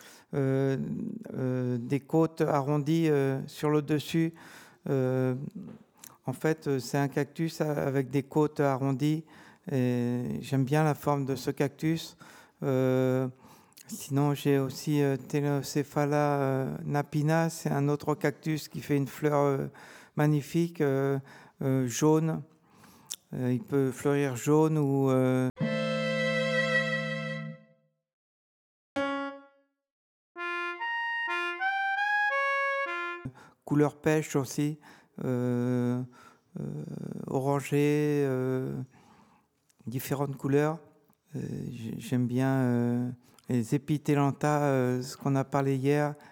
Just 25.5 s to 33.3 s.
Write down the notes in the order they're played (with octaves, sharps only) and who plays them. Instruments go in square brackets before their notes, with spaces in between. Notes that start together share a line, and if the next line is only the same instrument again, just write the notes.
[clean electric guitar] D#3 A3 D5 [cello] C5 E5
[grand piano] C#4
[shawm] F4
A#5
F4
G5
G#5
C#5
F4